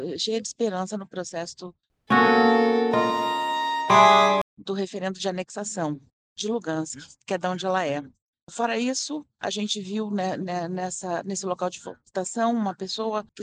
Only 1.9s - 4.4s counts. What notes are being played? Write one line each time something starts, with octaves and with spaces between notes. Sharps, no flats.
A#3 B3 C#4 F#4 A4 A#4
F4 D#5 A#5
G3 D4 G#4 E5 G#5 C6 D6 D#6